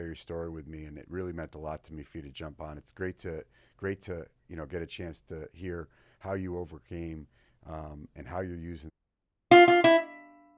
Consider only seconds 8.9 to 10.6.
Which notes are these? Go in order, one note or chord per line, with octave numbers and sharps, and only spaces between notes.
F4
F4
E4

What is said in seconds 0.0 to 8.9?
your story with me. And it really meant a lot to me for you to jump on. It's great to great to you know get a chance to hear how you overcame um, and how you're using